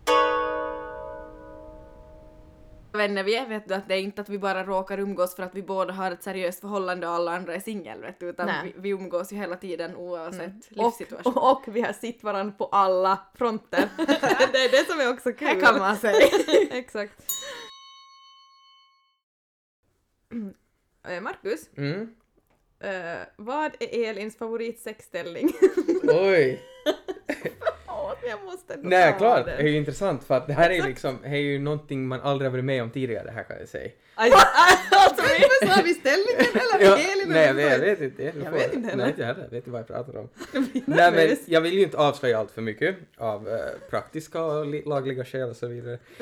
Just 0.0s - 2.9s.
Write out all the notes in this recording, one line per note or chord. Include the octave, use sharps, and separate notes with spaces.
D#4 A4 B4 C#5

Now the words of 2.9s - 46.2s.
vänner vi är vet du att det är inte att vi bara råkar umgås för att vi båda har ett seriöst förhållande och alla andra är singel vet du utan Nej. vi, vi umgås ju hela tiden oavsett och, livssituation. och, och vi har sett varandra på alla fronter. det är det som är också kul. Här kan man säga. Exakt. Eh, Marcus, Mm. eh, vad är Elins favoritsexställning? Oj! Jag måste ändå Nej, ta klart. den. Det är ju intressant för att det här är ju liksom, det är ju någonting man aldrig har varit med om tidigare, här kan jag säga. Alltså, vi sa vi ställningen eller Ja, Elin? nej, jag, vad? vet inte. Jag, vet inte heller. Nej, inte jag heller. Jag vet inte vad jag pratar om. nej, men jag vill ju inte avslöja allt för mycket av eh, praktiska och li- lagliga skäl och så vidare.